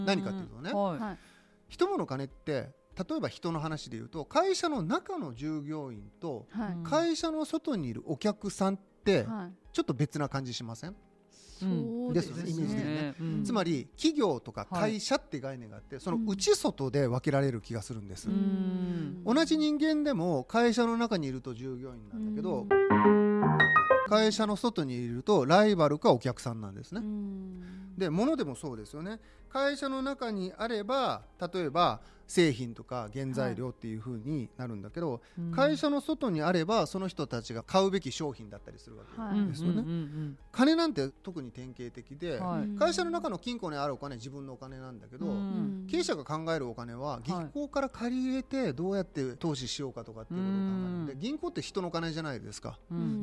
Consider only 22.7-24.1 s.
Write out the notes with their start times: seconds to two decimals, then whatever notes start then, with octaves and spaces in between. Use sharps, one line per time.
22.71 G4
22.90 G#2
23.04 G#3
23.42 D#2
23.60 A#6
23.76 D#6
23.90 C5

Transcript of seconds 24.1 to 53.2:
会社の外にいるとライバルかお客さんなんですね、うん。で物でもそうですよね。会社の中にあれば例えば製品とか原材料っていう風になるんだけど、うん。会社の外にあればその人たちが買うべき商品だったりするわけはい。ですよね、金なんて特に典型的で、はい。うん。会社の中の金庫にあるお金自分のお金なんだけど、うん。経営者が考えるお金は銀行から借り入れてどうやって投資しようかとかっていうことを考えるんでうん。銀行って人のお金じゃないですか、うん。